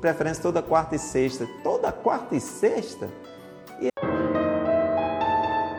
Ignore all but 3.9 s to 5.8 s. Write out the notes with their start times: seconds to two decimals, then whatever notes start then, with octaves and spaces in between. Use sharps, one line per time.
3.97 C#5
4.02 F#1 E2 C3 D#3 C5
4.35 D#5
4.65 E5
4.97 G#5
5.21 A5
5.43 A5